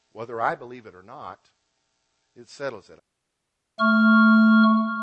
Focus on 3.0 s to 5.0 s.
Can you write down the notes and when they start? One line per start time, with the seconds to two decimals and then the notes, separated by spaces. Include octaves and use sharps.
3.79 A3 C#6 F6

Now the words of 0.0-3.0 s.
Whether I believe it or not, it settles it.